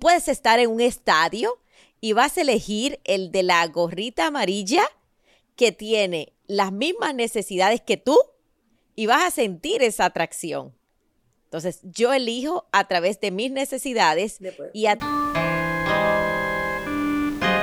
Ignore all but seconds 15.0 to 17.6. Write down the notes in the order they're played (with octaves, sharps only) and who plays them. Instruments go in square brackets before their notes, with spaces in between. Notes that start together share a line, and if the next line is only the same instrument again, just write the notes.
[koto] D4
[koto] E3 [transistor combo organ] C5 G#5
[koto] G3 G#3
[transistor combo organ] D4
[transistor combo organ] F#3 G3 C5 [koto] F4 G#4 D#5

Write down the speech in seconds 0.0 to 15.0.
puedes estar en un estadio y vas a elegir el de la gorrita amarilla que tiene las mismas necesidades que tú y vas a sentir esa atracción. Entonces, yo elijo a través de mis necesidades y a